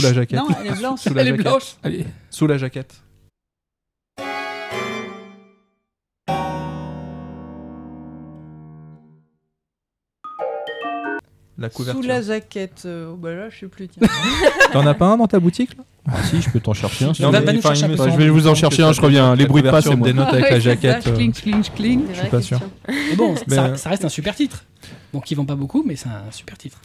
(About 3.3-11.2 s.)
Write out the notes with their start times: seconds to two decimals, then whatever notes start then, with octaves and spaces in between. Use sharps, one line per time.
4.18 C#4 F#4 G#4 E5
4.71 B2 G3 A3 C6 D6
6.28 D#2 F#3 G3 B3 G5 A#5
10.24 D#6
10.39 A#4 C5 D5 E5 G5 G#5
10.67 A#4 A#6 G7
10.81 D4 F5 D6 E7
11.04 E4 G#4 A#5 F#6 G6